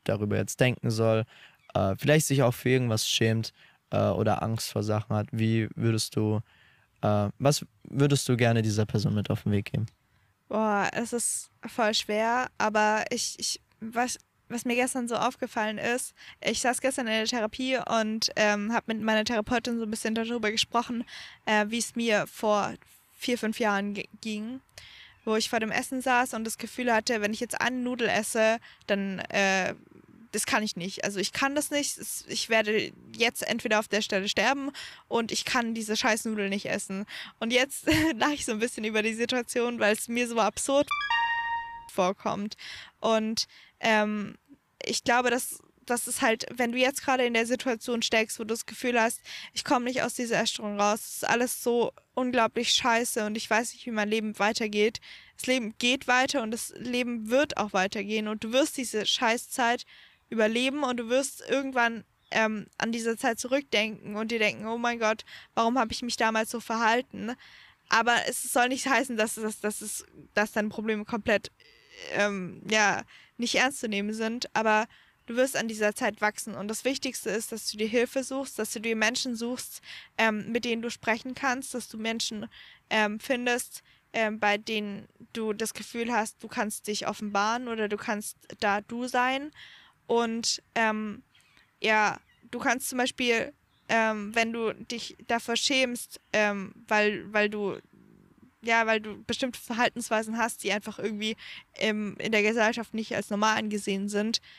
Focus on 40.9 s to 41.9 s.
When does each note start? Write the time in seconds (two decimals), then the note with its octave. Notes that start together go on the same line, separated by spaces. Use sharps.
40.91 D6
41.01 G#6
41.10 A#5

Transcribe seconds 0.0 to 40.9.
darüber jetzt denken soll, äh, vielleicht sich auch für irgendwas schämt äh, oder Angst vor Sachen hat. Wie würdest du, äh, was würdest du gerne dieser Person mit auf den Weg geben? Boah, es ist voll schwer, aber ich, ich was, was mir gestern so aufgefallen ist, ich saß gestern in der Therapie und ähm, habe mit meiner Therapeutin so ein bisschen darüber gesprochen, äh, wie es mir vor vier, fünf Jahren ging, wo ich vor dem Essen saß und das Gefühl hatte, wenn ich jetzt eine Nudel esse, dann äh, das kann ich nicht. Also ich kann das nicht. Ich werde jetzt entweder auf der Stelle sterben und ich kann diese Scheißnudel nicht essen. Und jetzt lache ich so ein bisschen über die Situation, weil es mir so absurd